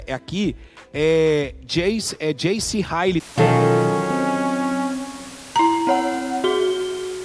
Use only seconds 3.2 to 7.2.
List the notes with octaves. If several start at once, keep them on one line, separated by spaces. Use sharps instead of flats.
B2 D#3 E3 F#3 C#4 F4 A4
C4
E4 A#5
C4 C#5 F#5
F#4 G#4 G7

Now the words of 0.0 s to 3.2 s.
é aqui é J.C. É J.C. Riley